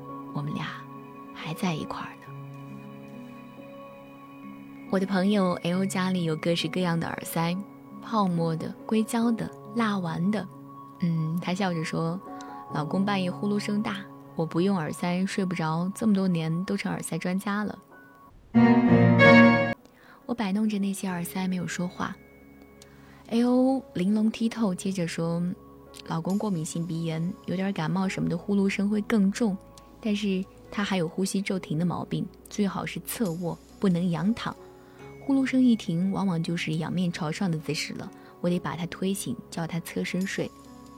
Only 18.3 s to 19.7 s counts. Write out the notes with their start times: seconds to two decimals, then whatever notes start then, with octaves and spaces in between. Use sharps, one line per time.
18.53 B2 A#3
18.86 A#2 F3 A#3
19.19 D#3 A#3 C#5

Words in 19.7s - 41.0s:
我摆弄着那些耳塞，没有说话。哎呦，玲珑剔透。接着说，老公过敏性鼻炎，有点感冒什么的，呼噜声会更重。但是他还有呼吸骤停的毛病，最好是侧卧，不能仰躺。呼噜声一停，往往就是仰面朝上的姿势了。我得把他推醒，叫他侧身睡。